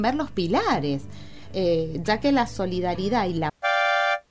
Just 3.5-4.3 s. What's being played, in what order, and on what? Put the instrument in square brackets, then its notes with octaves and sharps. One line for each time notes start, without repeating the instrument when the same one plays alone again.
[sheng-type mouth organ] D5 F5 G5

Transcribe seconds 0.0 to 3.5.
ver los pilares. Eh, ya que la solidaridad y la